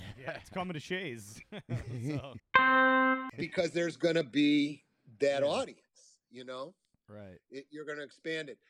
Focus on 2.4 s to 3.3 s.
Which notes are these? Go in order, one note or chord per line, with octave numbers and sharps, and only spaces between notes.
C4 C5